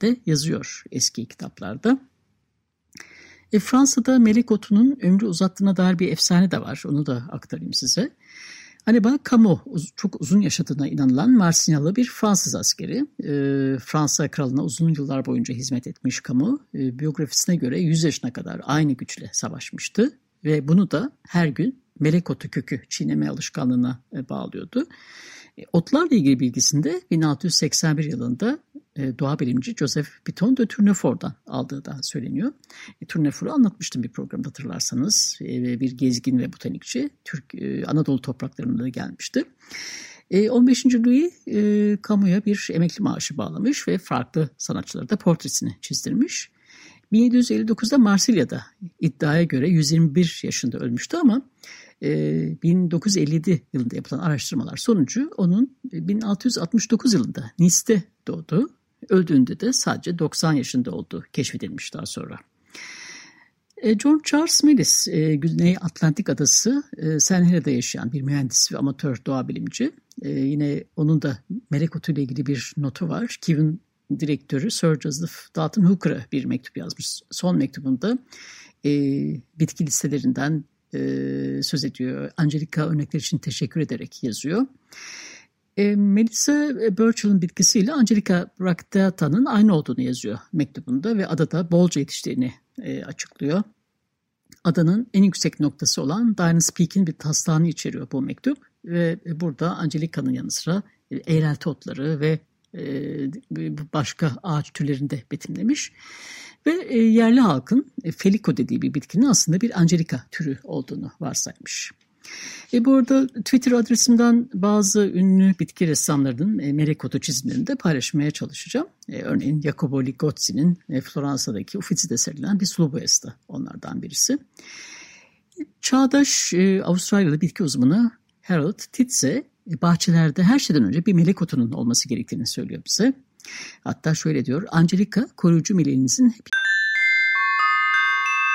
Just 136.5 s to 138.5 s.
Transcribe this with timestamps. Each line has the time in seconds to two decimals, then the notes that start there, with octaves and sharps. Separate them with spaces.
136.53 G6
136.65 A6
136.95 C7
137.35 C#6
137.59 D#6
137.94 G6
138.26 E7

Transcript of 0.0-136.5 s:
de yazıyor eski kitaplarda. E, Fransa'da melek otunun ömrü uzattığına dair bir efsane de var. Onu da aktarayım size. Bana Camus çok uzun yaşadığına inanılan Marsignalı bir Fransız askeri. E, Fransa kralına uzun yıllar boyunca hizmet etmiş Camus. E, biyografisine göre 100 yaşına kadar aynı güçle savaşmıştı. Ve bunu da her gün melek otu kökü çiğneme alışkanlığına e, bağlıyordu. E, otlarla ilgili bilgisinde 1681 yılında e, doğa bilimci Joseph Piton de Tournefort'dan aldığı da söyleniyor. Tournefort'u anlatmıştım bir programda hatırlarsanız. Bir gezgin ve botanikçi Türk Anadolu topraklarında gelmişti. 15. Louis kamuya bir emekli maaşı bağlamış ve farklı sanatçılara da portresini çizdirmiş. 1759'da Marsilya'da iddiaya göre 121 yaşında ölmüştü ama 1957 yılında yapılan araştırmalar sonucu onun 1669 yılında Nice'de doğdu Öldüğünde de sadece 90 yaşında olduğu keşfedilmiş daha sonra. E, John Charles Millis, e, Güney Atlantik Adası e, San Hele'de yaşayan bir mühendis ve amatör doğa bilimci. Yine onun da melek otu ile ilgili bir notu var. Kevin direktörü Sir Joseph Dalton Hooker'a bir mektup yazmış. Son mektubunda bitki listelerinden söz ediyor. Angelica örnekler için teşekkür ederek yazıyor. E, Melissa Birchall'ın bitkisiyle Angelica bracteata'nın aynı olduğunu yazıyor mektubunda ve adada bolca yetiştiğini e, açıklıyor. Adanın en yüksek noktası olan Diana's Peak'in bir taslağını içeriyor bu mektup ve burada Angelica'nın yanı sıra e, eğrelti otları ve e, başka ağaç türlerini de betimlemiş. Ve e, yerli halkın e, Felico dediği bir bitkinin aslında bir Angelica türü olduğunu varsaymış. E bu arada Twitter adresimden bazı ünlü bitki ressamlarının e, melek otu çizimlerini de paylaşmaya çalışacağım. E, örneğin Jacopo Ligozzi'nin e, Floransa'daki Uffizi'de serilen bir sulu boyası onlardan birisi. Çağdaş e, Avustralyalı bitki uzmanı Harold Titze e, bahçelerde her şeyden önce bir melek otunun olması gerektiğini söylüyor bize. Hatta şöyle diyor, Angelica koruyucu meleğinizin hep